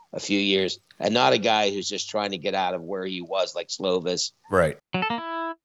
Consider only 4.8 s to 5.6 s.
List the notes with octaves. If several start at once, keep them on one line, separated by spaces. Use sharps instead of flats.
F#3
A4
A#3
E4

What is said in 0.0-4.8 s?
a few years and not a guy who's just trying to get out of where he was, like Slovis Right.